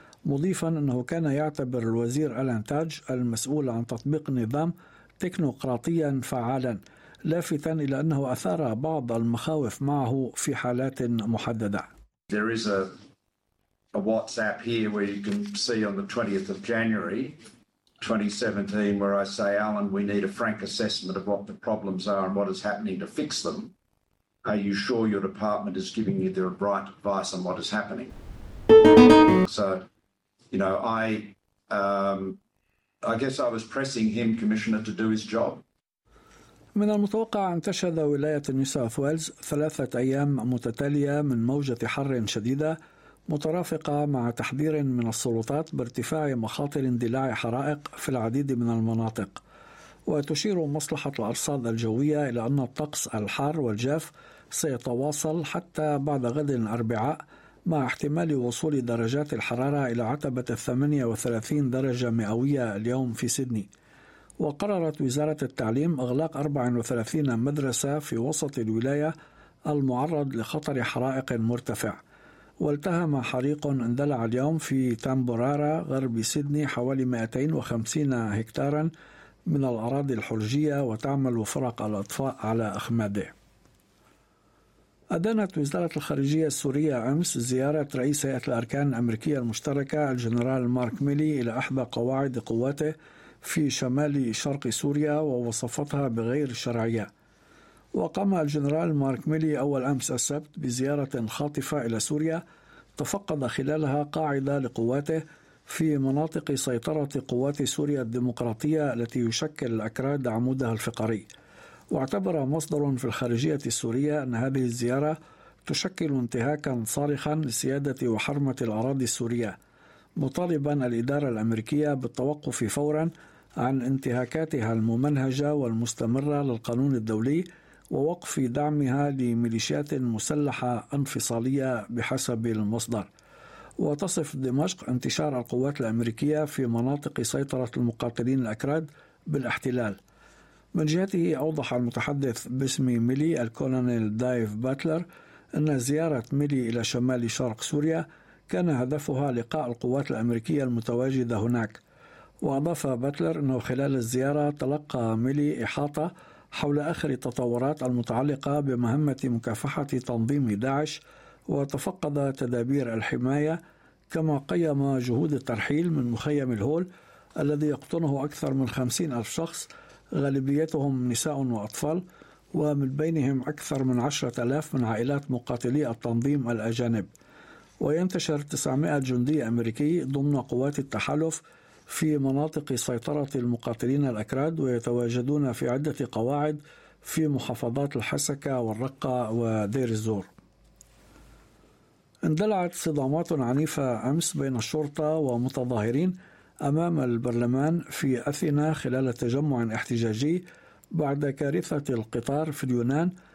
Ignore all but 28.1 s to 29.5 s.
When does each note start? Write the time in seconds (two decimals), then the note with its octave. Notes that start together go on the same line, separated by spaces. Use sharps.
28.69 A4
28.84 D#4
28.97 B3
29.09 D#4
29.28 F#3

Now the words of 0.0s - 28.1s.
مضيفا أنه كان يعتبر الوزير ألان تاج المسؤول عن تطبيق النظام تكنوقراطيا فعالا لافتا إلى أنه أثار بعض المخاوف معه في حالات محددة There is a, a WhatsApp here where you can see on the 20th of January 2017 where I say, Alan, we need a frank assessment of what the problems are and what is happening to fix them. Are you sure your department is giving you the right advice on what is happening?